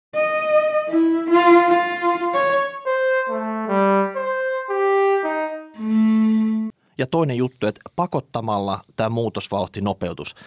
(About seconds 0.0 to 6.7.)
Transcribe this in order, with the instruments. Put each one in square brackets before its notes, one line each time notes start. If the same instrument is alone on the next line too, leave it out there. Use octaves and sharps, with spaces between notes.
[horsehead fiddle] D#5
E4
F4
F4
C#5
[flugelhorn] C5
A3
G3
C5
G4
D#4
[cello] A3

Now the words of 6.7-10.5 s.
ja toinen juttu, että pakottamalla tämä muutosvauhti nopeutus.